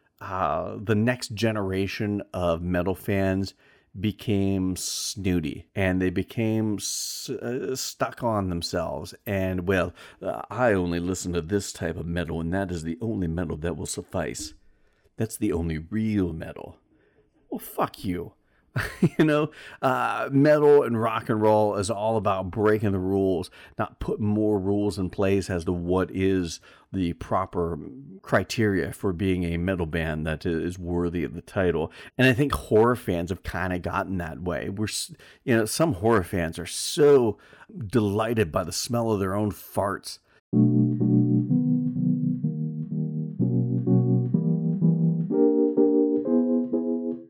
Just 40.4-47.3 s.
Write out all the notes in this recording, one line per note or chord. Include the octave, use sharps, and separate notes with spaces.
B2 F#3 A3 D4 F#4
B2 F#3 A3 D4 F#4
C3 D#3 F#3 B3
C3 D#3 F#3 B3
D#3 G3 A#3
D#3 G3 A#3
B2 F#3 A#3 C#4 F#4
B2 F#3 A#3 C#4 F#4
E3 G3 A#3
E3 G3 A#3
A#3 D4 G4 A#4
A#3 D4 G4 A#4
B3 E4 G#4 C5
B3 E4 G#4 C5